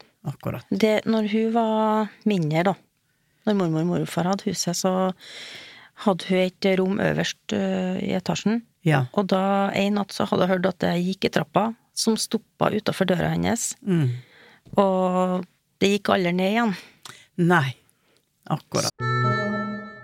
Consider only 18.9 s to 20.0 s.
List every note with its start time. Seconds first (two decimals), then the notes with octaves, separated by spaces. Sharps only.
19.00 B2 A4
19.24 G#3 A4